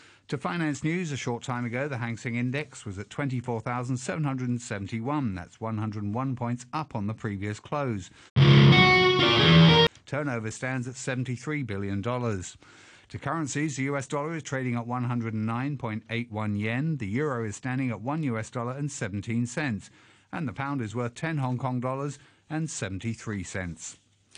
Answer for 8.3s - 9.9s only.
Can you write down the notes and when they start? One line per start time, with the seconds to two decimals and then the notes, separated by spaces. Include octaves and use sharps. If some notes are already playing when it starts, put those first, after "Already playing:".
8.37 C#2 F3
8.72 F#4
9.19 F4 D5
9.39 E3 G#4
9.69 A#4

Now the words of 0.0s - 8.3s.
To finance news, a short time ago, the Hang Seng Index was at 24,771. That's 101 points up on the previous close.